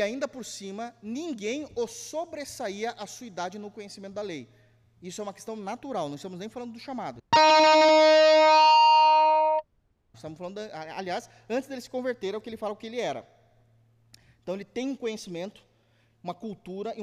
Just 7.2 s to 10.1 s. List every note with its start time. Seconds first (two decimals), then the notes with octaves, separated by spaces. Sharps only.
7.33 D#5 A#5